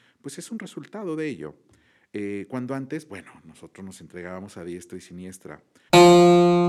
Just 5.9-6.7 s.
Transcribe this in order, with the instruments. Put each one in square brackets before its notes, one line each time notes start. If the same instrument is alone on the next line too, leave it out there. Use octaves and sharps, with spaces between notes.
[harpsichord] F3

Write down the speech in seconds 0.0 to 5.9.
pues es un resultado de ello. Eh, cuando antes, bueno, nosotros nos entregábamos a diestra y siniestra.